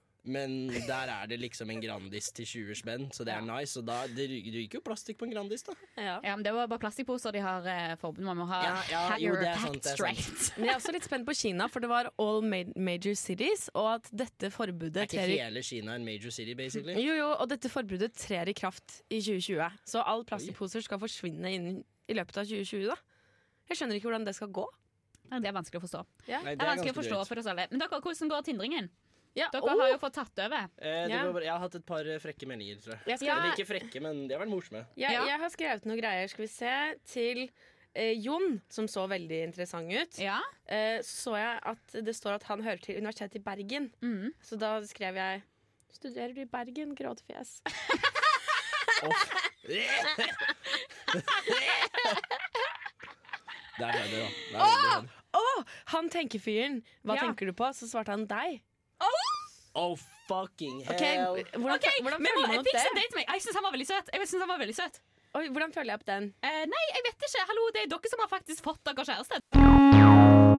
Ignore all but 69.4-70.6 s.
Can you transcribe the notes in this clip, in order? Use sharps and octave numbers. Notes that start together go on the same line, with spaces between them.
E1 C#4
G#2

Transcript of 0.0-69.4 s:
Men der er det liksom en Grandis til 20 spenn, så det er nice. Og da det ryker, jo plastikk på en Grandis, da. Ja. men Det var bare plastikkposer de har eh, forbud med å ha. Ja, ja, jo, det er sant, det er sant. Men jeg er også litt spent på Kina, for det var all ma- major cities, og at dette forbudet Er ikke trer hele Kina en major city, basically? Jo, jo, og dette forbudet trer i kraft i 2020. Så all plastikkposer skal forsvinne innen, i løpet av 2020, da. Jeg skjønner ikke hvordan det skal gå. Ja, det er vanskelig å forstå. Ja. Nei, Det er vanskelig å forstå dyrt. for oss alle. Men dere, hvordan går tindringen? Ja, Dere oh! har jo fått tatt over. Eh, det Ja. går. Jeg har hatt et par eh, frekke meldinger, tror jeg. Jeg skal- Eller ikke frekke, men de har vært morsomme. Jeg, Ja. jeg har skrevet noen greier, skal vi se, til eh, Jon, som så veldig interessant ut. Ja. Eh, så jeg at det står at han hører til Universitetet i Bergen. Mm. Så da skrev jeg Studerer du i Bergen? Gråtefjes. Der er det, da. Det er veldig bra. Å! han tenkefyren. Hva Ja. tenker du på? Så svarte han deg. Oh, fucking hell. hell. Hvordan, OK, hvordan må man opp date meg. Jeg syns han var veldig søt. Jeg synes han var veldig søt. Oi, hvordan følger jeg opp den? Eh, nei, jeg vet ikke. Hallo, Det er dere som har faktisk fått dere kjæreste.